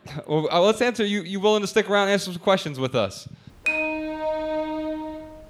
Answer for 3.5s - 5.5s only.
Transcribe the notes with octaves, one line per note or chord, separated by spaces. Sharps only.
D#4 D#7